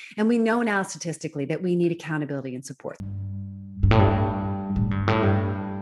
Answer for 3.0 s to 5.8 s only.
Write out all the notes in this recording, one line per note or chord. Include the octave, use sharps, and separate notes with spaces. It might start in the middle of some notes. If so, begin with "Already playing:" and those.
Already playing: G2
G2
A2
G2
A2
G2
A2
G2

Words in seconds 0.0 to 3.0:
And we know now statistically that we need accountability and support.